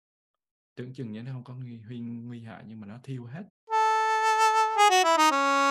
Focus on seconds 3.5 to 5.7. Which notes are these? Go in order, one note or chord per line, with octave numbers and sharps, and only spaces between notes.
A4
G#4
F#4
E4
D#4
C#4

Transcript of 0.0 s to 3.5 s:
tưởng chừng như nó không có nguy, nguy, nguy hại nhưng mà nó thiêu hết